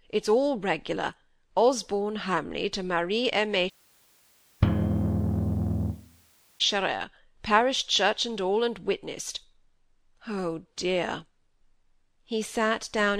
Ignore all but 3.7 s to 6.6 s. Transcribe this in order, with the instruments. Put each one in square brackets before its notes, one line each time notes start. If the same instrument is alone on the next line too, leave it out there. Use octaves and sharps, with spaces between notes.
[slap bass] E2 G#2 C#3 F3